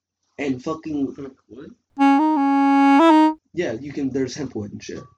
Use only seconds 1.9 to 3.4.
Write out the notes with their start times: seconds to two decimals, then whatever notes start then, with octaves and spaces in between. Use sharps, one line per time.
1.99 C#4
2.19 D#4
2.37 C#4
3.00 E4
3.11 D#4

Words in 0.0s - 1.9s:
and fucking wood?